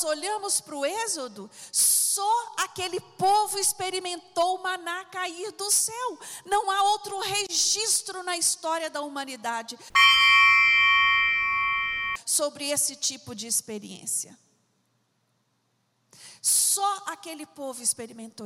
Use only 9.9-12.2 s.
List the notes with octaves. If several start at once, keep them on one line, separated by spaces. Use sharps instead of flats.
C#6 E6 A#6 C7 D7 G7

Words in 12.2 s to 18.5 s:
sobre esse tipo de experiência. Só aquele povo experimentou